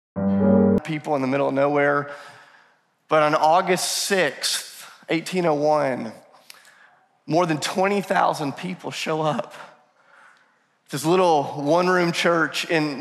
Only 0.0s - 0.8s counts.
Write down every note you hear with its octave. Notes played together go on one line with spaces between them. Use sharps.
G2
G3 A#3 C#4 G#4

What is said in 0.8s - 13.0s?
people in the middle of nowhere. But on August 6th, 1801, more than 20,000 people show up. This little one room church in